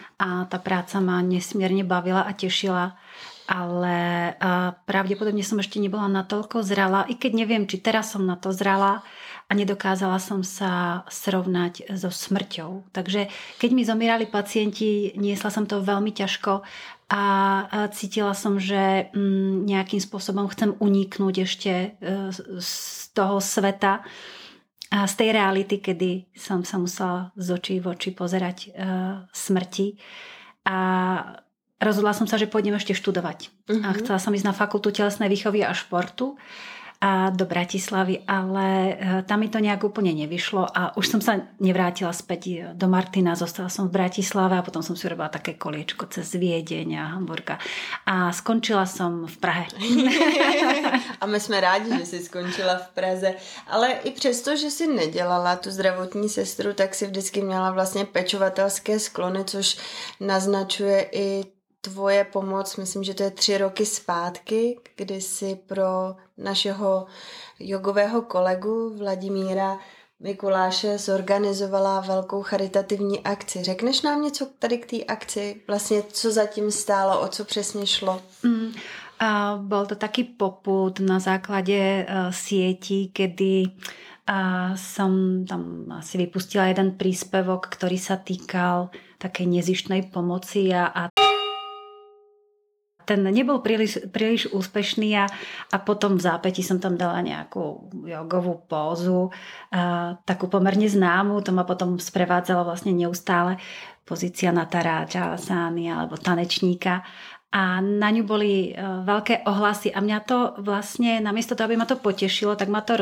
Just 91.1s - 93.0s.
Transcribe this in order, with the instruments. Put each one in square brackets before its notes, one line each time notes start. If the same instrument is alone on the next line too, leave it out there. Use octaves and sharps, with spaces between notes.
[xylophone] G#4 G5 D#6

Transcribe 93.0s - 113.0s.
ten nebol príliš, príliš úspešný a, a potom v zápäti som tam dala nejakú jogovú pózu, a, takú pomerne známu, to ma potom sprevádzalo vlastne neustále pozícia na taráča, sány alebo tanečníka a na ňu boli e, veľké ohlasy a mňa to vlastne, namiesto toho, aby ma to potešilo, tak ma to